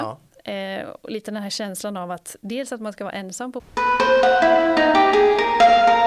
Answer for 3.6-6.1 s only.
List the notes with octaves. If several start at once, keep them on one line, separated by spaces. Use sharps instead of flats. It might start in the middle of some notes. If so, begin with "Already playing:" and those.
B4
C5
F#5
E4
D#4
G4
G#4
A#4
F5
A#4